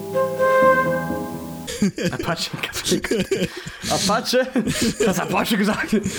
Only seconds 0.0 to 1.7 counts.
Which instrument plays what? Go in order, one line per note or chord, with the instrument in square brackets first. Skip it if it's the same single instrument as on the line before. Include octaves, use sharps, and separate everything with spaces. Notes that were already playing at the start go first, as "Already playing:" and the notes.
Already playing: [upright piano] G#2 E3 G3
[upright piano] E3 [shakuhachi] C5
[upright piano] G#3 [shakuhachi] C5
[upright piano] E2
E3
E2
E3